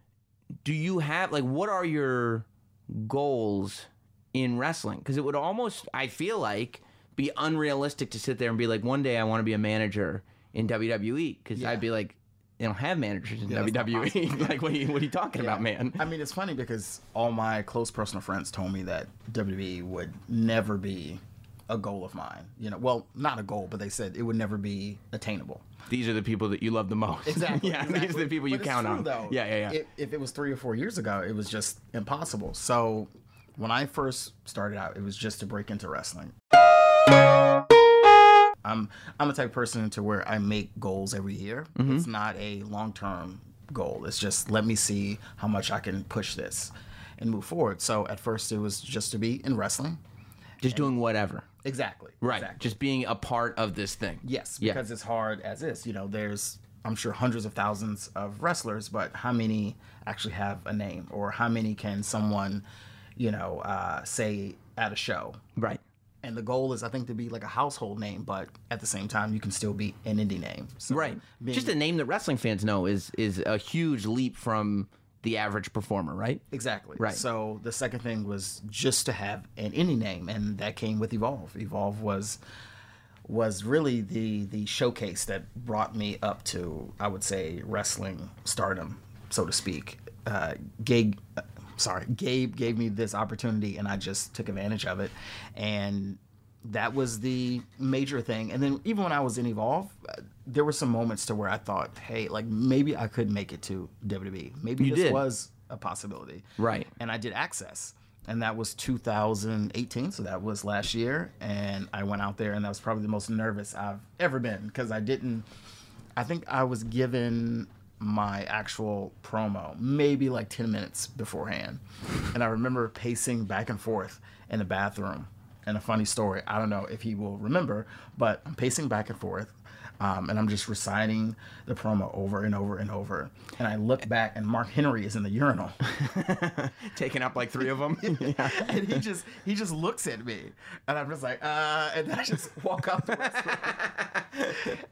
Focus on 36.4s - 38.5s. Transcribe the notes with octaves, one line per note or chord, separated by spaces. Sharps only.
D#5 F5
C#3 C#5
A#4
G#4